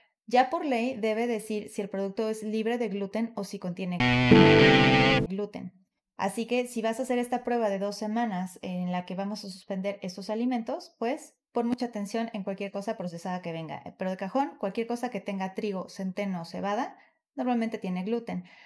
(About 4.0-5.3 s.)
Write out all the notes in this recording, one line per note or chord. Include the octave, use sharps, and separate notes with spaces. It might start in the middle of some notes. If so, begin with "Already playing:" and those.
Already playing: B2
F#2 D3 G3 B3 E4 A4
G2
C3